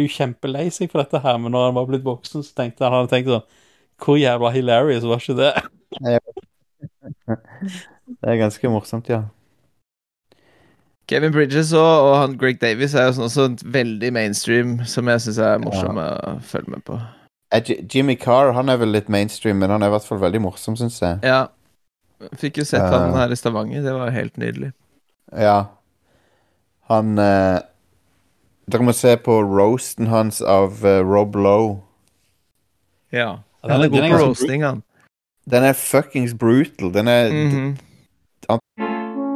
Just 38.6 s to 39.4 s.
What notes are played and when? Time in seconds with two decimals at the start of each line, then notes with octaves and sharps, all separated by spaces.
38.78 A3 C#4 F4 A4
39.14 C#4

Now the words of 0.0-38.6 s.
de jo kjempelei seg for dette her, men når han var blitt voksen, så tenkte han, han tenkte sånn Hvor jævla hilarious var ikke det? Det er ganske morsomt, ja. Kevin Bridges og, og han Greg Davies er jo sånn også veldig mainstream, som jeg syns er morsomme å følge med på. Eh, Jimmy Carr han er vel litt mainstream, men han er i hvert fall veldig morsom, syns jeg. Ja. Fikk jo sett uh, han her i Stavanger. Det var helt nydelig. Ja. Han uh, Dere må se på roasten hans av uh, Rob Lowe. Ja. Ja, den Han er- er god på roasting, han. Den er fuckings brutal. Den er Mhm. Han